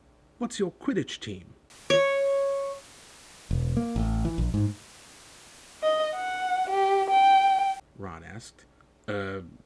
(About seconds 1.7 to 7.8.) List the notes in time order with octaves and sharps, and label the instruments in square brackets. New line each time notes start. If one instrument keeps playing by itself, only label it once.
[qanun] C#5
[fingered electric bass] E1
A#3
A1
E3
A#1
G#2
[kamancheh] D#5
F#5
G4
G5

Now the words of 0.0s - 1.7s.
What's your Quidditch team?